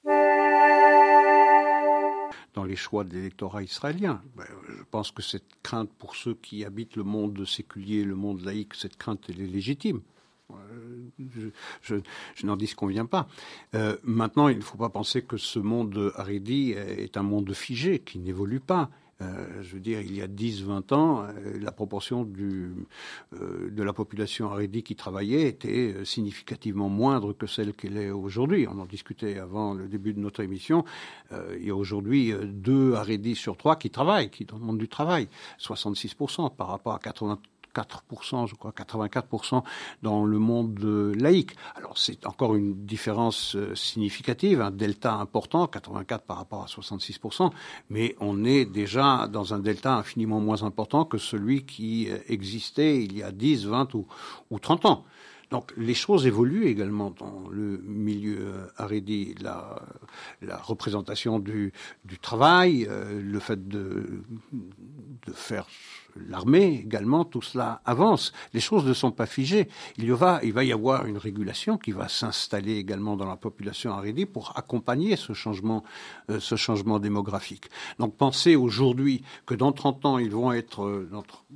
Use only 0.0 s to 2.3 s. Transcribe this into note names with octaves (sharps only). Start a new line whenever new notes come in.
D4 G4 A5